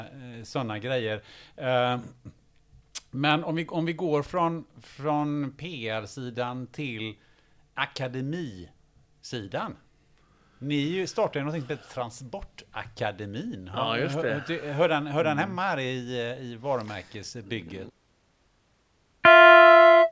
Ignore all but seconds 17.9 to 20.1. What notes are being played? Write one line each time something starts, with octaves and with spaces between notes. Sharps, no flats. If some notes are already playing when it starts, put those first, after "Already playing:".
F4 E5